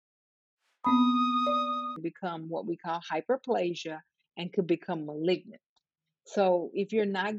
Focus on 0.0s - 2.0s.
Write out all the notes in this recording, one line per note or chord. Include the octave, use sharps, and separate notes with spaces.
B3 C4 B5 D#6
D5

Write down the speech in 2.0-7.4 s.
become what we call hyperplasia and could become malignant. So if you're not